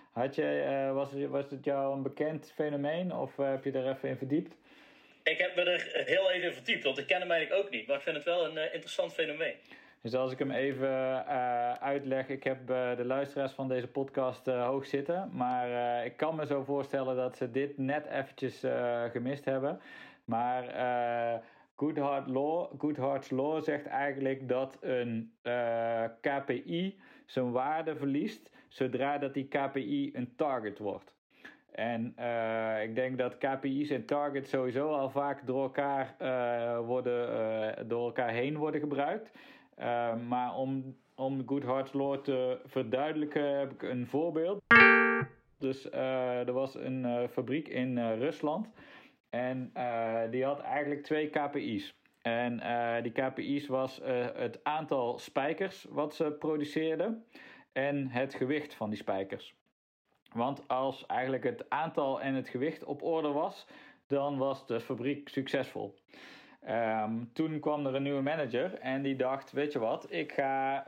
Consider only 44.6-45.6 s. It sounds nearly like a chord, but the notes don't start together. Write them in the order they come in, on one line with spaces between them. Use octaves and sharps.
A#3 A4 G4